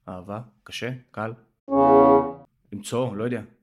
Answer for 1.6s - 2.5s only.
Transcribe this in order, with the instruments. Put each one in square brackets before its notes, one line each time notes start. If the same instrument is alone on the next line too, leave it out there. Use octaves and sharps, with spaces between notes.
[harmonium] E2 C#3 [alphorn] C#4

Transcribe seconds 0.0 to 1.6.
אהבה? קשה? קל?